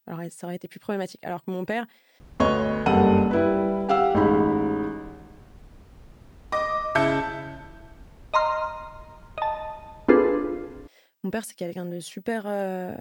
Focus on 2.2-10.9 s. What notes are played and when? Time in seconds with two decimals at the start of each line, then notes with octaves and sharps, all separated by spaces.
2.40 D2 B3 C#5 D#5 C#6
2.86 F#1 G2 A4 F#5 D#7
3.31 G3 E4 B4
3.89 G4 F5 F#5 E6
4.14 A1 G#3 D#4 B5
6.52 D#5 D6 A#6
6.95 C#3 E4 E5 A5 G6 C#7
8.34 D#5 A#5 C6 F6
9.38 D#5 A5
10.08 C4 D4 F4 G#4 A4 B4